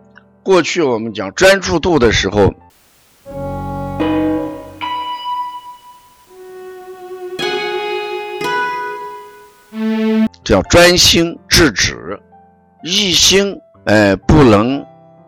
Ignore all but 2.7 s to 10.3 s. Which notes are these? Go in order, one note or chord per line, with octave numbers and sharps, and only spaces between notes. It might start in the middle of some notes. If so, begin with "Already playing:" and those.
F#1 C#4
D#4 B4
B5
F#4
G#4 F#5 G#5
G#4 B4
A3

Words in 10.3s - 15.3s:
叫专心致志，一心。哎，不能